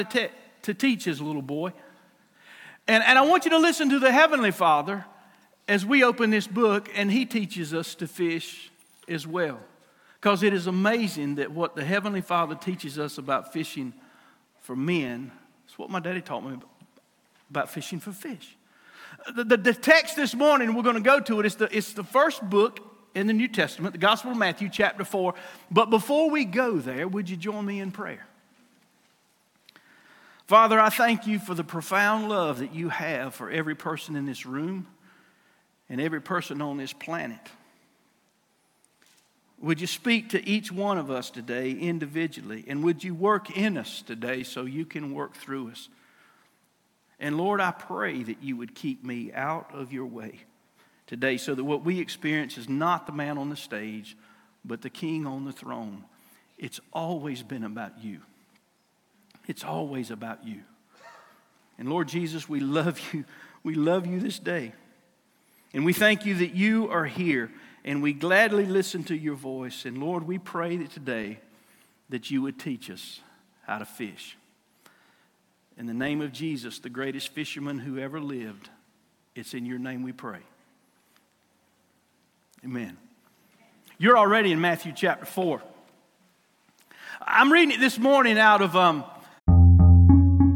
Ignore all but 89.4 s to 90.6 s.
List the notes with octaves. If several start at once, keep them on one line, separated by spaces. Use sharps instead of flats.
F2
F2
C#4
C#4